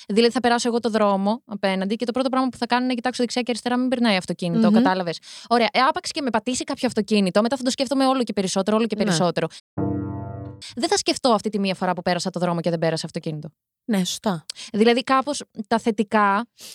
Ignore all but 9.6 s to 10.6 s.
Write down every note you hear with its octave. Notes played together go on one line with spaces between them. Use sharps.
E1 G2 E4 A#4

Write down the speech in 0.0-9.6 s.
Δηλαδή, θα περάσω εγώ το δρόμο απέναντι και το πρώτο πράγμα που θα κάνω είναι να κοιτάξω δεξιά και αριστερά, μην περνάει αυτοκίνητο. Μμμ. Κατάλαβες. Ωραία. Ε, άπαξ και με πατήσει κάποιο αυτοκίνητο, μετά θα το σκέφτομαι όλο και περισσότερο, όλο και Ναι. περισσότερο.